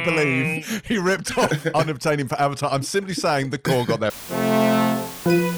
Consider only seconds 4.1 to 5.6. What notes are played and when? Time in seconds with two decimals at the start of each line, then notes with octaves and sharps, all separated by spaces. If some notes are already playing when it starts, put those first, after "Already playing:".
4.30 C3 F3 A3
5.26 F3 B4 D#7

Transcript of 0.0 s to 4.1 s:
believe he ripped off unobtainium for Avatar. I'm simply saying the core got there